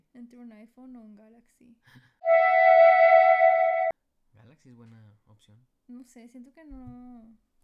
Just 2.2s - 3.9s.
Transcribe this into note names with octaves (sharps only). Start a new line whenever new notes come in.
E5 F#5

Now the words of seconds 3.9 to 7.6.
Galaxy es buena opción. No sé, siento que no.